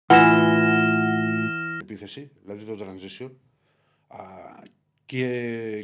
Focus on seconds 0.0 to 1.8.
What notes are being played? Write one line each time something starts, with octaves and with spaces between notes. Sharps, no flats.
A2 E3 F4 F#5 G#5 F6 A#6 E7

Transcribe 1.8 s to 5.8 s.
επίθεση, δηλαδή το transition. Α, και,